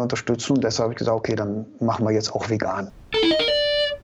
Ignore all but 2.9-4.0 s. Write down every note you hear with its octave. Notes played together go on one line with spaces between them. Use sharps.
A4
E4
D#5
A#4
D5